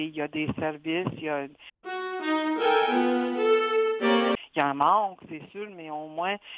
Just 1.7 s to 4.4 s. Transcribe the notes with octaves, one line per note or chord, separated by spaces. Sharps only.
F#4
D#4
A4 A#4 G5 G#5
B3 F4
A4
A#3 C4 G4 A#4 C#5 D5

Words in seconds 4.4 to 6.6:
y a un manque, c'est sûr, mais au moins,